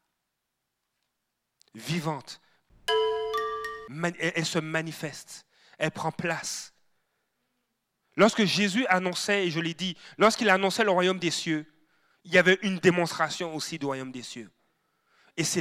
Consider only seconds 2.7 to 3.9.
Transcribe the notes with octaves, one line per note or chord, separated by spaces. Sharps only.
A4 F5 B5 G#6 F#7
D6 A#6
A#6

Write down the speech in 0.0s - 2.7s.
Vivante,